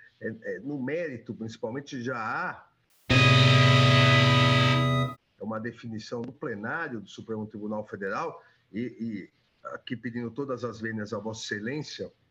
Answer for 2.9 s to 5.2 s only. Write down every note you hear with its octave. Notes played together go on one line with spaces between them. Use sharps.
E2 A2 C3 E4 D#5 E5 D#6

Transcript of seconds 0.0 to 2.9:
é, é, no mérito, principalmente, já há